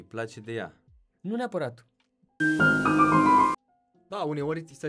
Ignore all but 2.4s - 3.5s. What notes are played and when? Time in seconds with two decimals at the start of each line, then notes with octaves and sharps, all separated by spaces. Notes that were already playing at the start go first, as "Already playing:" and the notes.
Already playing: D#3 G6
2.59 G#1 F6
2.85 D#3 D#6
2.99 D6
3.12 G#1 C6
3.26 B5
3.38 C6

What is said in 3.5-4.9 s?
Da, uneori, să